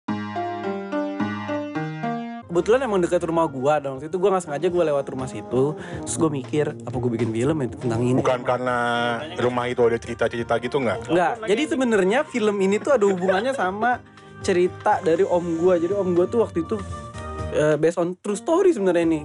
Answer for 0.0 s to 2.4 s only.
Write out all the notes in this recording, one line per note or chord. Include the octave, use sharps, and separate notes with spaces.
G#2
F4
G3
D4
G#2
D4
D#3
A#3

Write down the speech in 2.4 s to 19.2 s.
Kebetulan emang dekat rumah gua waktu itu gua nggak sengaja gua lewat rumah situ. Terus gua mikir apa gua bikin film ya tentang ini. Bukan karena rumah itu ada cerita-cerita gitu nggak? Enggak. Jadi sebenarnya film ini tuh ada hubungannya sama cerita dari om gua. Jadi om gua tuh waktu itu eh, based on true story sebenarnya ini.